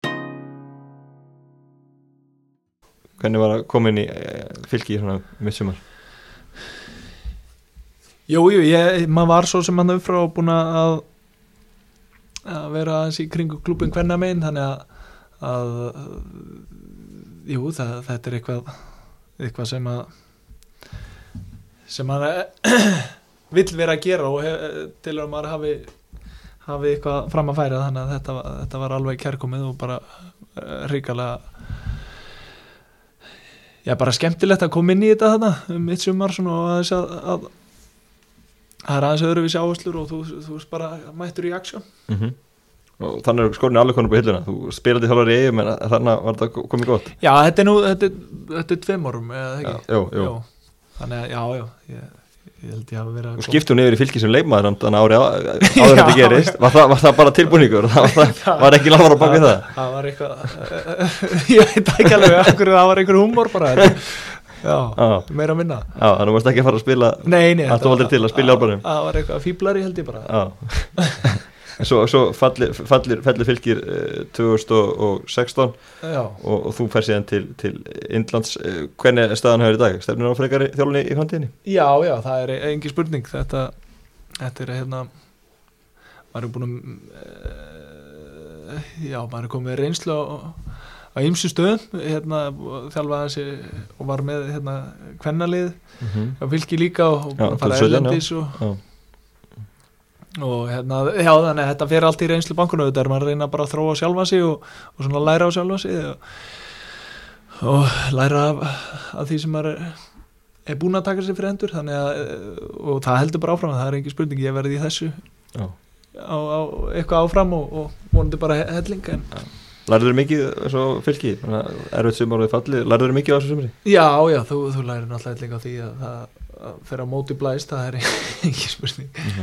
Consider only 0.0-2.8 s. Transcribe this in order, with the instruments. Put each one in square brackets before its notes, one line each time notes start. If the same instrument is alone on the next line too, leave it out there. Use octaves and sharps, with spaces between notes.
[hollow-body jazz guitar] C#3 C6 [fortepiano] F3 B3 D#4 [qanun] D#5